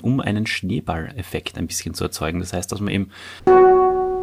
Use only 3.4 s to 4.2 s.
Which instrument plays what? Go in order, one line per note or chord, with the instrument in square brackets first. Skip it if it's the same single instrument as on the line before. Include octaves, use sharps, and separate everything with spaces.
[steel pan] F#4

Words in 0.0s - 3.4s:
um einen Schneeball-Effekt ein bisschen zu erzeugen. Das heißt, dass man eben